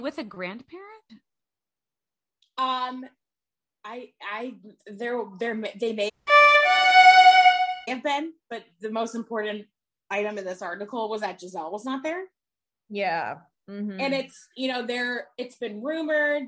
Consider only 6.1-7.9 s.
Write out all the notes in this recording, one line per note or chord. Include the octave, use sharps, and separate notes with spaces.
D5
F#5